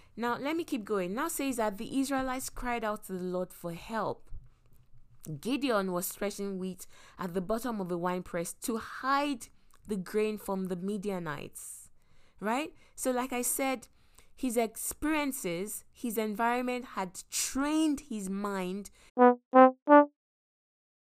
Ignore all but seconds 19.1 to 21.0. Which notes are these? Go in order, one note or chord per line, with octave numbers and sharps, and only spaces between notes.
B3
C4
D4